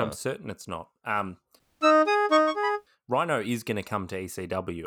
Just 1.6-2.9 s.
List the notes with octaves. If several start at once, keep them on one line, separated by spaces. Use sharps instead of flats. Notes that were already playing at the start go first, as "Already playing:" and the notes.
D#4 E6
G#4 D#6
D#4 C#6
C#6
G#4
B5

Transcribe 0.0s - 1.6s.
I'm certain it's not. Um,